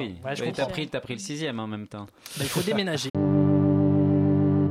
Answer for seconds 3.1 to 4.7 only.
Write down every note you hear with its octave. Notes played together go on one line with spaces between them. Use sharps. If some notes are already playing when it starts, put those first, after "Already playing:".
G2 D3